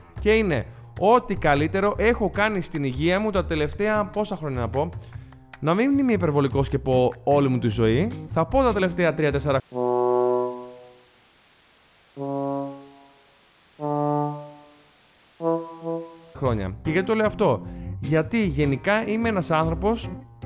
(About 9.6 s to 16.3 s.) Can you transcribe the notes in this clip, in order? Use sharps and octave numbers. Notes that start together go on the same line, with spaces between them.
B2
C#3
D3
E3
E3